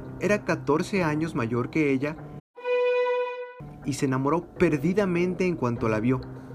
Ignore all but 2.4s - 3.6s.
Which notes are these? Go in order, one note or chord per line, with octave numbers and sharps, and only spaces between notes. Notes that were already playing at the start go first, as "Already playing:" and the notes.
B4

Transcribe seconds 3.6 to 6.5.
y se enamoró perdidamente en cuanto la vio.